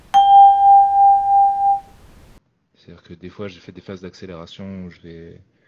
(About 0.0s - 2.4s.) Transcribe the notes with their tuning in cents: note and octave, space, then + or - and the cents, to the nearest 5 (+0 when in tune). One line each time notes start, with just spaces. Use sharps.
G5 +25